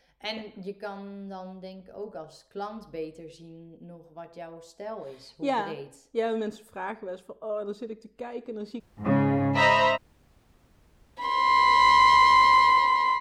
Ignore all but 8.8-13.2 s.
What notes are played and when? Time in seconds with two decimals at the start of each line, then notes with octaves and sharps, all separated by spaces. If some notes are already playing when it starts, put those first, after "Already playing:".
9.00 G#2 C#3
9.55 C5 D#5 E5 A#5 B5
11.23 B5 C6